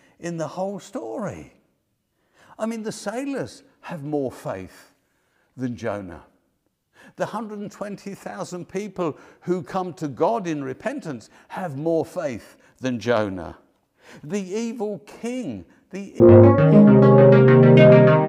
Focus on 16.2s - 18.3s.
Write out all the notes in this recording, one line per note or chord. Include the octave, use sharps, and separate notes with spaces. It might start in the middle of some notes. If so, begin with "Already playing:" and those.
Already playing: A#2 C4
G#2
C#4
D#3
G#3
C3 D#3
C#4
D#3
A#3
D#3
G3
D#4
A#3
D#3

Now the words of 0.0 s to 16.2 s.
in the whole story. I mean, the sailors have more faith than Jonah. The 120,000 people who come to God in repentance have more faith than Jonah. The evil king the